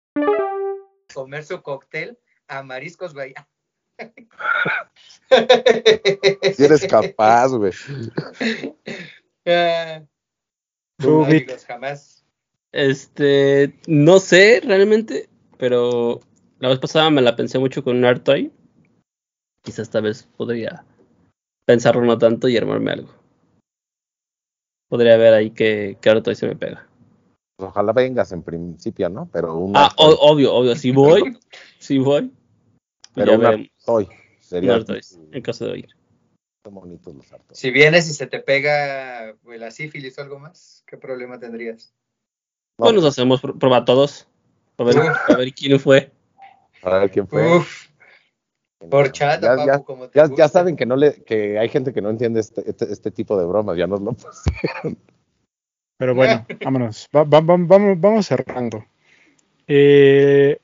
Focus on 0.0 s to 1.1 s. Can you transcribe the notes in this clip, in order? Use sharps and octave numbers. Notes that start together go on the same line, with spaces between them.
D4
D5
G#4
E5
G4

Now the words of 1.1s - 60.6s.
comer su cóctel a Mariscos Bahía. Si eres capaz, güey. Tú, no, amigos, jamás. Este, no sé realmente, pero la vez pasada me la pensé mucho con un Artoy. Quizás esta vez podría pensarlo no tanto y armarme algo. Podría ver ahí que, que Artoy se me pega. Ojalá vengas en principio, ¿no? Pero un Ah, o- obvio, obvio, si voy, si voy, pero ya un Sería Artoy, en caso de ir. Son bonitos los. Si vienes y se te pega pues, la sífilis o algo más, ¿qué problema tendrías? No, Pues nos hacemos pr- prueba todos. A ver, a ver quién fue. a ver quién fue. Uf, por chat, ya, papu, ya, como te ya, saben que no le, que hay gente que no entiende este, este, este tipo de bromas, ya nos lo pusieron. Pero bueno, vámonos. Va- va- va- vamos, vamos cerrando. Eh,